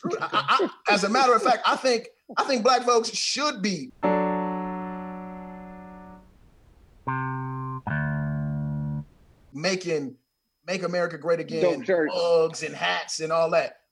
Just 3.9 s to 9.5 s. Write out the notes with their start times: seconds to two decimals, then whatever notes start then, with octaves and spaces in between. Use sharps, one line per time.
4.03 F#3 D4 A4
7.07 C3
7.87 D2 G#2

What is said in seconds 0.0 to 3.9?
I, I, as a matter of fact, I think I think black folks should be